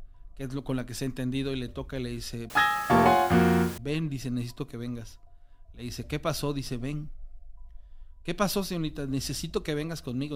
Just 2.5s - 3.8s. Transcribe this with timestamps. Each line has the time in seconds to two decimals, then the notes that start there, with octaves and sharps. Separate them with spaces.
2.55 G#5 D#6 E6 G#6 A#6 G7
2.90 F1 A#3 F4 G4 A5 C#6
3.05 F4 C#5 F#5 G#5 C6
3.30 F2 A#3 F#4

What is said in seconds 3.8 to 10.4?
ven, dice, necesito que vengas. Le dice, ¿qué pasó? Dice, ven. ¿Qué pasó, señorita? Necesito que vengas conmigo.